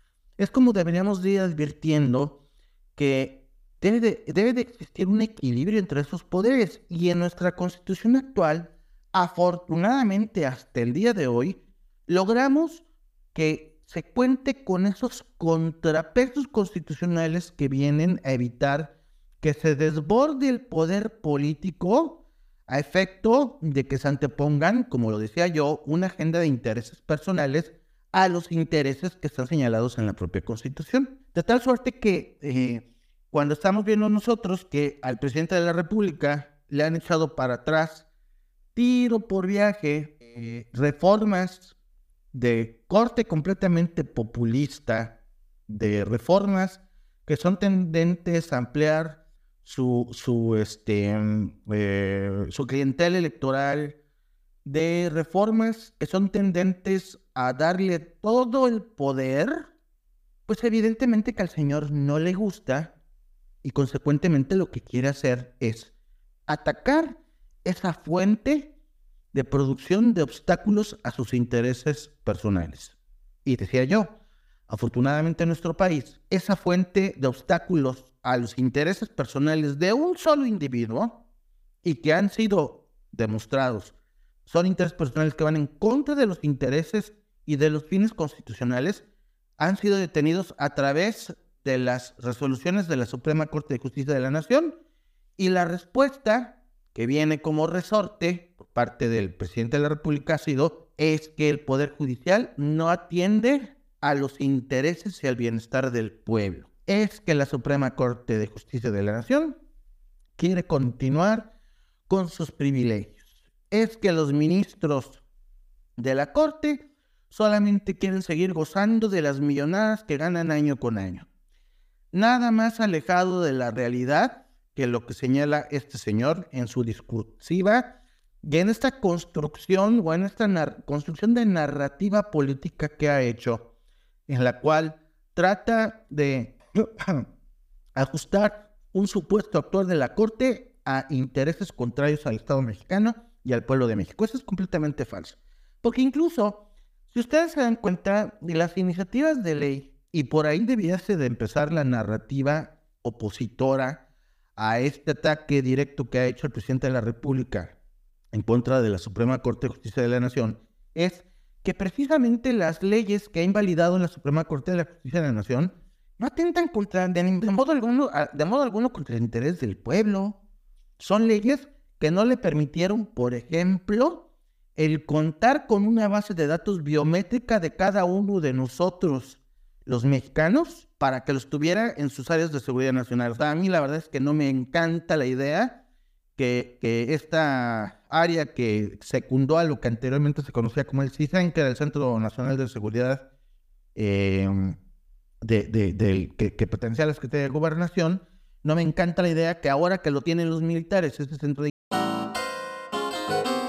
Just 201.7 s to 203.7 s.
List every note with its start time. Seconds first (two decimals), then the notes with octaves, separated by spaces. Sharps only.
201.92 A1 G3 E4 F#5 A#5
202.35 B4 C5 D#5 F5
202.93 G#3 C#4 F4
203.11 D#4 F4 C5
203.28 G#2 D#3 B4 F#5
203.45 B3 C4 G4 C5 C#5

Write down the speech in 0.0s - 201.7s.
es como deberíamos ir advirtiendo que debe de, debe de existir un equilibrio entre esos poderes. Y en nuestra constitución actual, afortunadamente hasta el día de hoy, logramos que se cuente con esos contrapesos constitucionales que vienen a evitar que se desborde el poder político a efecto de que se antepongan, como lo decía yo, una agenda de intereses personales a los intereses que están señalados en la propia Constitución. De tal suerte que eh, cuando estamos viendo nosotros que al presidente de la República le han echado para atrás tiro por viaje eh, reformas de corte completamente populista, de reformas que son tendentes a ampliar su, su, este, eh, su clientela electoral, de reformas que son tendentes a darle todo el poder, pues evidentemente que al Señor no le gusta y consecuentemente lo que quiere hacer es atacar esa fuente de producción de obstáculos a sus intereses personales. Y decía yo, afortunadamente en nuestro país, esa fuente de obstáculos a los intereses personales de un solo individuo y que han sido demostrados son intereses personales que van en contra de los intereses y de los fines constitucionales, han sido detenidos a través de las resoluciones de la Suprema Corte de Justicia de la Nación y la respuesta que viene como resorte parte del presidente de la República ha sido es que el Poder Judicial no atiende a los intereses y al bienestar del pueblo. Es que la Suprema Corte de Justicia de la Nación quiere continuar con sus privilegios. Es que los ministros de la Corte solamente quieren seguir gozando de las millonadas que ganan año con año. Nada más alejado de la realidad que lo que señala este señor en su discursiva y en esta construcción o en esta construcción de narrativa política que ha hecho, en la cual trata de ajustar un supuesto actor de la Corte a intereses contrarios al Estado mexicano y al pueblo de México. Eso es completamente falso. Porque incluso, si ustedes se dan cuenta de las iniciativas de ley, y por ahí debiese de empezar la narrativa opositora a este ataque directo que ha hecho el presidente de la República en contra de la Suprema Corte de Justicia de la Nación es que precisamente las leyes que ha invalidado la Suprema Corte de la Justicia de la Nación no atentan contra, de, modo alguno, de modo alguno contra el interés del pueblo. Son leyes que no le permitieron, por ejemplo, el contar con una base de datos biométrica de cada uno de nosotros, los mexicanos, para que los tuviera en sus áreas de seguridad nacional. O sea, a mí la verdad es que no me encanta la idea que, esta área que secundó a lo que anteriormente se conocía como el CISEN, que era el Centro Nacional de Seguridad em, de, que, que, pertenecía a la Secretaría de Gobernación, no me encanta la idea que ahora que lo tienen los militares, este centro de